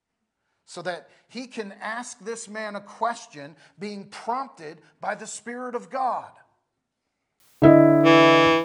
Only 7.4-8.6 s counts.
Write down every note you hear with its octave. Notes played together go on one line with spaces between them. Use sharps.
D3 E4 D#5
E3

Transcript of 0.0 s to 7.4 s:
so that he can ask this man a question being prompted by the Spirit of God.